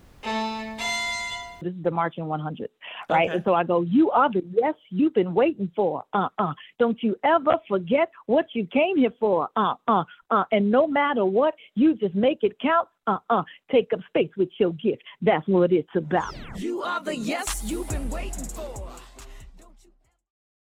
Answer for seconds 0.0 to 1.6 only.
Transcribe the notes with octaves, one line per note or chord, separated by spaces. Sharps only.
A3
F5 B5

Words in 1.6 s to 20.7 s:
this is the marching 100s, right? Okay. And so I go, you are the yes you've been waiting for. Uh, uh. Don't you ever forget what you came here for. Uh, uh, uh. And no matter what, you just make it count. Uh, uh. Take up space with your gift. That's what it's about. You are the yes you've been waiting for.